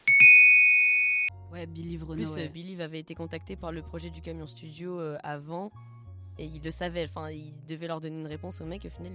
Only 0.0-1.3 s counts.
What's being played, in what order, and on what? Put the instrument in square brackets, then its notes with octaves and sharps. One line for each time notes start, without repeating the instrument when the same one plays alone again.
[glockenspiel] C#7
D#7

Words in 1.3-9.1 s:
Ouais, En Renault. plus, ouais. euh, Believe avait été contacté par le projet du camion studio avant. Et il le savait, enfin, il devait leur donner une réponse au mec, au final,